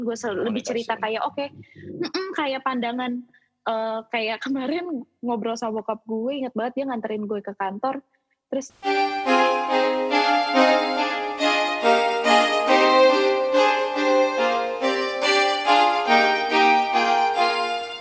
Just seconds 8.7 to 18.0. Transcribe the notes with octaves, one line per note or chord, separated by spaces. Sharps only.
D4 G4 G5
C4 F4 G#4 G#5
C4 D#4 G#4
D4 G#4 F5
C4 D#4 G#4
D4 G#4
D4 F4 G#4 D#5
A#3 D#4 G4 F5
A#3 D4 F4 G#4 D#5
C4 D#4 G4 C5
D4 G4
D4 G#4 C5
D4 G4 C5
A#3 F4 G#4
C4 G4 D5
D4 G4 D5
D4 F4 G#4 F5
A#3 D#4 G4 G5
A#3 D#4 G4 G5
A#3 F4 G#4 G5
A#3 F4 G#4 F5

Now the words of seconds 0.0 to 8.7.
yeah. gue selalu lebih cerita kayak oke okay, kayak pandangan uh, kayak kemarin ngobrol sama bokap gue inget banget dia nganterin gue ke kantor terus